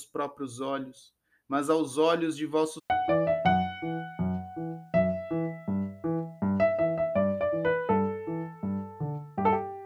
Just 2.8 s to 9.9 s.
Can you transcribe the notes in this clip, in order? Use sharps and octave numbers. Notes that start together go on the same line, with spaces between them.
F#5
E3 D5
E5
F#2 F#5
E3
F#2
E3
F#2 E5
E3
G2
E3
G2
E5
E3 E5
E5
G2 D5
D5
E3
B4
G2 A4
E3
G2
D3
G2 G4
A4
G4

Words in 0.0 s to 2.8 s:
próprios olhos, mas aos olhos de vosso